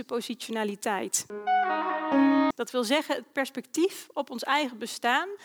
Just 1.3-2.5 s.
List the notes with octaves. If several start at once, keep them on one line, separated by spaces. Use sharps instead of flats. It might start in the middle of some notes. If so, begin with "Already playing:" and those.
Already playing: G#3
F#5
F#4
D#4
F#4
D#4
C#4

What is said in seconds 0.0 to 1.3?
positionaliteit.